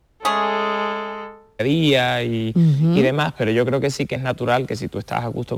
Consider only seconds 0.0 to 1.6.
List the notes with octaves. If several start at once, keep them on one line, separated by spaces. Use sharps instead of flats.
G#3 A3 C#4 G#4 A4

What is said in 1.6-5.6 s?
a día y, demás, pero yo creo que sí que es natural que si tú estás a gusto